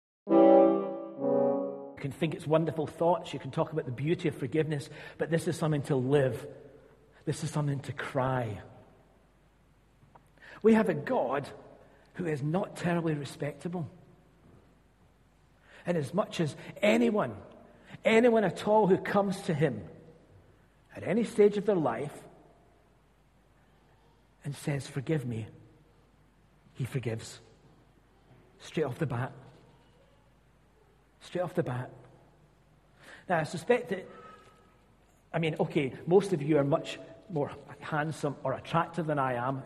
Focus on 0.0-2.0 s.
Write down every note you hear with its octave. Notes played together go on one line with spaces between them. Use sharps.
E3 G3 C#4 E4
C#3 G3 B3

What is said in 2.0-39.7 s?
can think it's wonderful thoughts, you can talk about the beauty of forgiveness, but this is something to live. This is something to cry. We have a God who is not terribly respectable. And as much as anyone, anyone at all who comes to him at any stage of their life and says, Forgive me, he forgives. Straight off the bat. Straight off the bat. Now, I suspect that, I mean, okay, most of you are much more handsome or attractive than I am,